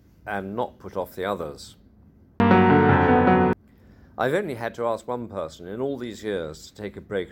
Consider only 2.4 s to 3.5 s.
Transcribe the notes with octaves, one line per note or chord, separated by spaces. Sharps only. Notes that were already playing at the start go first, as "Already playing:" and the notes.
Already playing: G2 A#3
F#3
D3
F2
B3
F#3